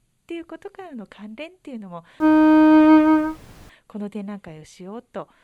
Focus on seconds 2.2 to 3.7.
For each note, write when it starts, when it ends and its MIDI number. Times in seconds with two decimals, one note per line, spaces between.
2.21 3.27 63